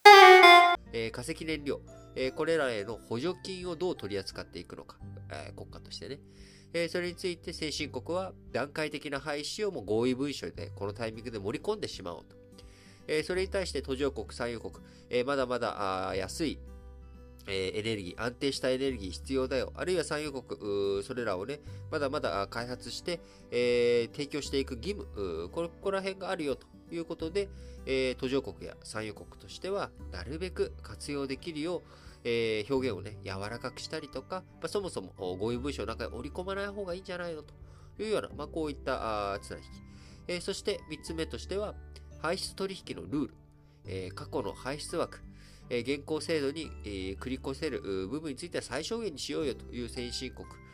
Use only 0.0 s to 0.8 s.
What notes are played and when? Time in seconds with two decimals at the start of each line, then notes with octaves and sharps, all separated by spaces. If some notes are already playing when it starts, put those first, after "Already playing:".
0.05 G#4
0.13 G4
0.22 F#4
0.43 F4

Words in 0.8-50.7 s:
えー、化石燃料、えー、これらへの補助金をどう取り扱っていくのか、えー、国家としてね。えー、それについて先進国は段階的な廃止をも合意文書でこのタイミングで盛り込んでしまおうと。えー、それに対して途上国、産油国、えー、まだまだ安いえー、エネルギー、安定したエネルギー必要だよ。あるいは産油国、それらをね、まだまだ開発して、えー、提供していく義務、ここら辺があるよということで、えー、途上国や産油国としては、なるべく活用できるよう、え、表現をね、柔らかくしたりとか、まあ、そもそも合意文書の中に織り込まない方がいいんじゃないの？というような、まあ、こういった綱引き。え、そして3つ目としては、排出取引のルール、え、過去の排出枠、え、現行制度に、え、繰り越せる部分については最小限にしようよという先進国